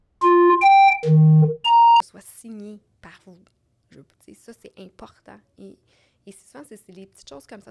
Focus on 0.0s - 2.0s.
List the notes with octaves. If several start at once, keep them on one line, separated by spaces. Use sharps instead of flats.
F4
G5
D#3
A#5